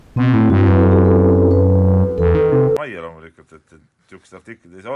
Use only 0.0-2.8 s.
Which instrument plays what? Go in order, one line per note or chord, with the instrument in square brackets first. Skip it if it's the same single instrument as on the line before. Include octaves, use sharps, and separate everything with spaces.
[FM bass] B2 [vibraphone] C4
[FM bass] A2 [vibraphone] E4
[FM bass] G2 [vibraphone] F#4
[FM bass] F#2 [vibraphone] B4
[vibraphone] A4
G4
A4
B4
[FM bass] E2 [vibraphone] A4
[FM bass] D#3
C3